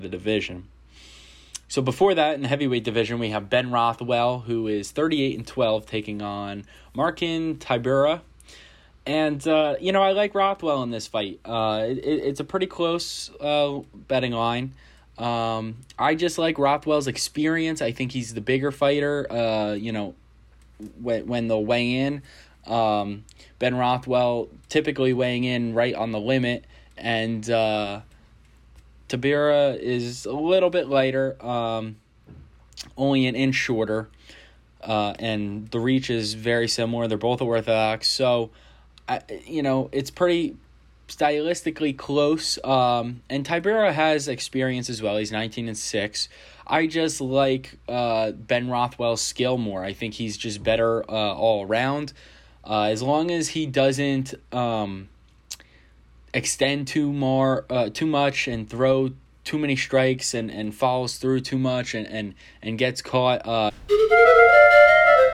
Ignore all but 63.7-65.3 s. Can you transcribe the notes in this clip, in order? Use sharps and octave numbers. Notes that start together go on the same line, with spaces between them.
G#4
A4
A4 F5
A#4
B4 E5
A#4 F5
C#5
D5
D5
D#5
D5 E5
C5